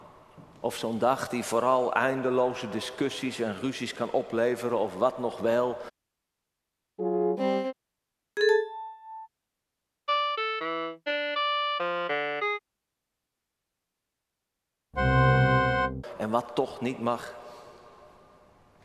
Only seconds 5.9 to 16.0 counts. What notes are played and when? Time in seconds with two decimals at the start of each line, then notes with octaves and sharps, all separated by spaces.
6.98 F#3 F4 G#4
7.38 G3 C4
8.37 G#4 A4
8.49 A5
10.08 D5
10.37 A4
10.60 E3
11.06 D4
11.36 D5
11.80 F3
12.09 D3
12.42 G#4
14.97 C2 B2 C5 F#5 C6